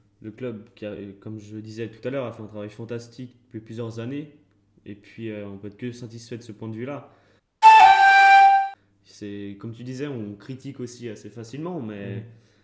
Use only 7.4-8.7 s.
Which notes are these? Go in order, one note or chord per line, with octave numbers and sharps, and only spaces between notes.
A5
F#5
G5